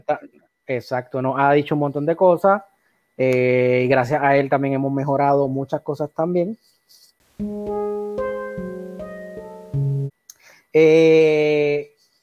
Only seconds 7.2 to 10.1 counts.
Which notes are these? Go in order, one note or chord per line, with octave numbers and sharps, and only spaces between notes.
G#3
G#4
C5
F#3
D#5
A4
C#3